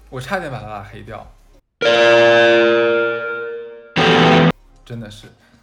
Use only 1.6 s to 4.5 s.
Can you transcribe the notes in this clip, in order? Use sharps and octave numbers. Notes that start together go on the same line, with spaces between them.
A#4 D5
E3 F#3 B3 C#4 G4 A4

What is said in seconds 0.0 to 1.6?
我差点把他拉黑掉，